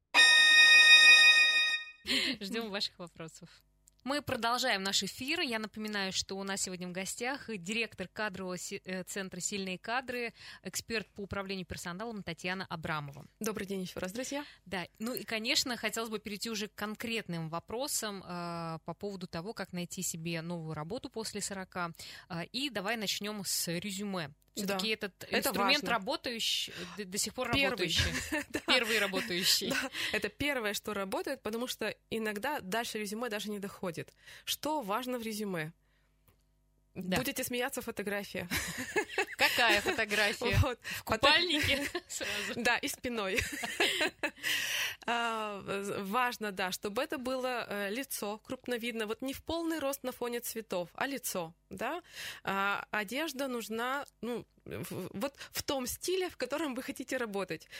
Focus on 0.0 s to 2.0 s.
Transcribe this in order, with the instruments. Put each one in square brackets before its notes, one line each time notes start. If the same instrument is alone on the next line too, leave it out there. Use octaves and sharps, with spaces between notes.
[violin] D#6 A#6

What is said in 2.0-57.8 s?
ждем ваших вопросов. Мы продолжаем наш эфир. Я напоминаю, что у нас сегодня в гостях директор кадрового э, центра «Сильные кадры», эксперт по управлению персоналом Татьяна Абрамова. Добрый день еще раз, друзья. Да, ну и, конечно, хотелось бы перейти уже к конкретным вопросам э, по поводу того, как найти себе новую работу после 40. Э, и давай начнем с резюме. Все-таки да. этот это инструмент важно. работающий, до, до сих пор Первый. работающий. Первый работающий. Это первое, что работает, потому что иногда дальше резюме даже не доходит. Что важно в резюме? Да. Будете смеяться, фотография. Какая фотография? Вот. В купальнике сразу. Да, и спиной. А, важно, да, чтобы это было э, лицо крупно видно, вот не в полный рост на фоне цветов, а лицо, да. А, одежда нужна, ну, вот в том стиле, в котором вы хотите работать.